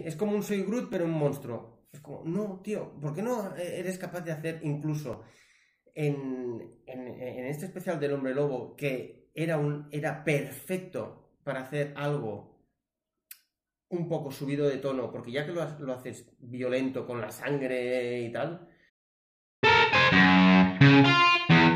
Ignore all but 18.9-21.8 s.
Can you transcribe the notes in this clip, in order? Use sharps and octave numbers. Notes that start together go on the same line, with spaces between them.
A4 A#4
C5 G#5
F#2
C#3
F5 C6
E2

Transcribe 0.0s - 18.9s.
es como un Soy Groot, pero un monstruo. Es como, no, tío, ¿por qué no eres capaz de hacer incluso en, en- este especial del hombre lobo, que era, un, era perfecto para hacer algo un poco subido de tono, porque ya que lo, lo haces violento con la sangre y tal,